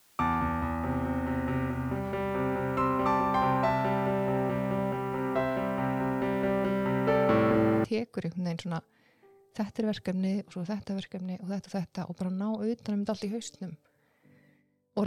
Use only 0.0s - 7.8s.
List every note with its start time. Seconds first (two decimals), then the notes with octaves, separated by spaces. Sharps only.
0.19 E2 A5 D6
0.41 E2
0.62 E2
0.84 C3
1.05 C3
1.26 C3
1.48 C3
1.70 C3
1.91 G3
2.13 G3
2.35 C3
2.56 C3
2.77 C3 C6 E6
2.99 G3
3.06 A5 D6
3.20 G3
3.34 G5 C6
3.42 C3
3.63 C3 E5 A5
3.84 G3
4.06 G3
4.28 C3
4.49 G3
4.71 G3
4.92 G3
5.14 C3
5.35 C3 C5 E5
5.57 G3
5.78 C3
6.00 C3
6.22 G3
6.43 G3
6.65 G3
6.86 C3
7.07 G3 A4 D5
7.29 A2
7.51 A2